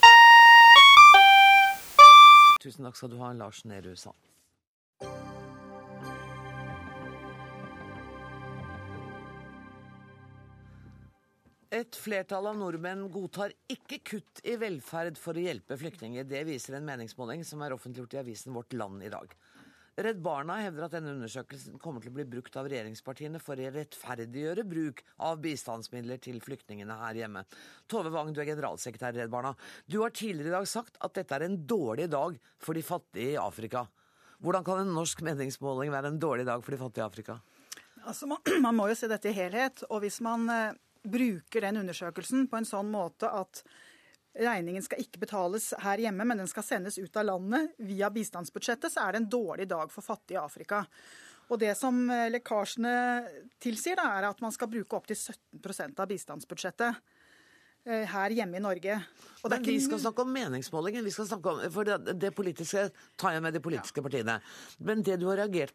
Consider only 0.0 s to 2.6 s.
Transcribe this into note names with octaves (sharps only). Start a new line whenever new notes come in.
A#5
C#6
D6
G5
D6